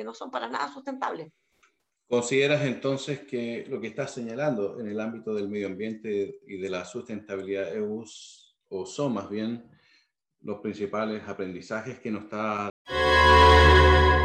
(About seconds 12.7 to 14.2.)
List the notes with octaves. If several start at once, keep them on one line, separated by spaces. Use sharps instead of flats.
D#2 D3 F#4 C5 B5 G#6